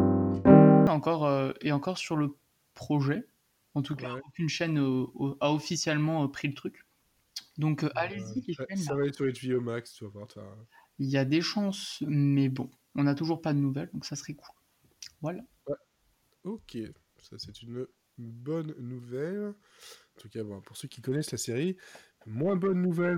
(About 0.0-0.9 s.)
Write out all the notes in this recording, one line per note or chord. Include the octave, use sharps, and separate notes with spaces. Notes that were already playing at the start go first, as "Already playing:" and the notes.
Already playing: G2 F3 C4 D#4
D#3 G3 C4